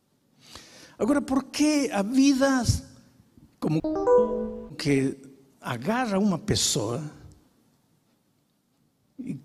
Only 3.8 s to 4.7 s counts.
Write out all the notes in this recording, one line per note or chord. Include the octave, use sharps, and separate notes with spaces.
D#4
G4
B4
A3